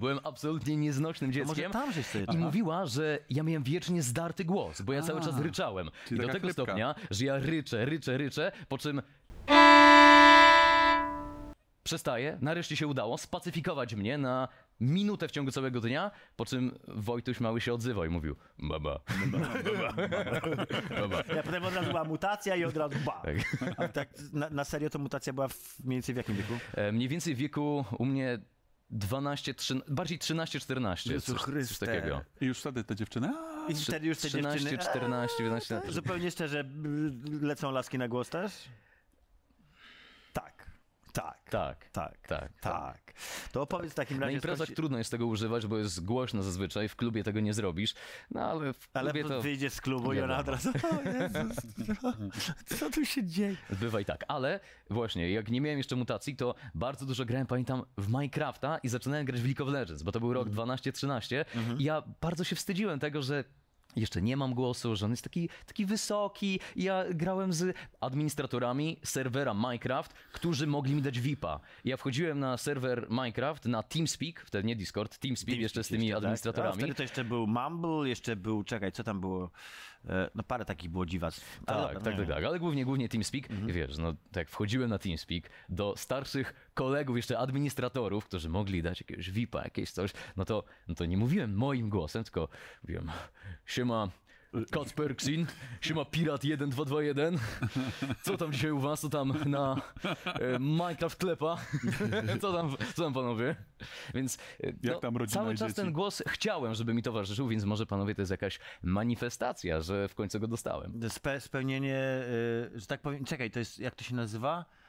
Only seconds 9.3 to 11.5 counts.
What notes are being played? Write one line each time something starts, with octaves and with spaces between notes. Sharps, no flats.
D4 E4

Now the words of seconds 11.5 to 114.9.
przestaję, nareszcie się udało spacyfikować mnie na minutę w ciągu całego dnia, po czym Wojtuś mały się odzywał i mówił baba, baba, baba. Ja potem od razu była mutacja i od razu ba. Tak. A tak na, na serio to mutacja była w, mniej więcej w jakim wieku? E, Mniej więcej w wieku u mnie 12, 13, bardziej 13-14, Jezu coś, coś takiego. I już wtedy te dziewczyny... A, I wtedy już te 13, dziewczyny... 14, 15 lat. Zupełnie szczerze, lecą laski na głos też? Tak. Tak. Tak, Tak. tak. To opowiedz w takim Na razie... imprezach skąd- trudno jest tego używać, bo jest głośno zazwyczaj, w klubie tego nie zrobisz, no ale w Ale klubie to wyjdzie z klubu i ona od razu, o Jezus, co, co tu się dzieje? bywa i tak. Ale właśnie, jak nie miałem jeszcze mutacji, to bardzo dużo grałem, pamiętam, w Minecrafta i zaczynałem grać w League of Legends, bo to był rok Mhm. 12-13 i ja bardzo się wstydziłem tego, że jeszcze nie mam głosu, że on jest taki, taki wysoki. Ja grałem z administratorami serwera Minecraft, którzy mogli mi dać VIPa. Ja wchodziłem na serwer Minecraft, na TeamSpeak, wtedy nie Discord, TeamSpeak, jeszcze z tymi Jeszcze, tak. A administratorami. wtedy to jeszcze był Mumble, jeszcze był, czekaj, co tam było? E, No parę takich było dziwactw. Tak, dobra, tak, tak, tak, ale głównie, głównie TeamSpeak. Mhm. Wiesz, no tak wchodziłem na TeamSpeak do starszych kolegów, jeszcze administratorów, którzy mogli dać jakiegoś VIPa, jakieś coś, no to, no to nie mówiłem moim głosem, tylko mówiłem, siema, Kacperksin, siema Pirat 1221, co tam dzisiaj u was, co tam na e, Minecraft klepa, co tam, co tam panowie? Więc e, Jak tam rodzina cały czas dzieci? ten głos chciałem, żeby mi towarzyszył, więc może panowie to jest jakaś manifestacja, że w końcu go dostałem. Spe, spełnienie, e, że tak powiem, czekaj, to jest, jak to się nazywa?